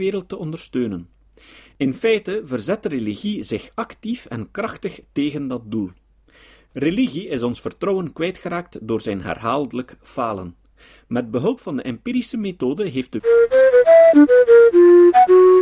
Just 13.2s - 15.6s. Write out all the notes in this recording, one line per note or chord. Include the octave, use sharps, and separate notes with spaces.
A#4
C5
B4
E5
D4
B4
A#4
F4
F#5
F#4